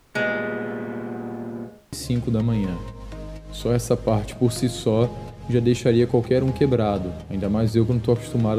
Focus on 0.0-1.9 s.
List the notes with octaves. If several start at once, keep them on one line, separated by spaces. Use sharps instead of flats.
A#2 G3 G#3 B3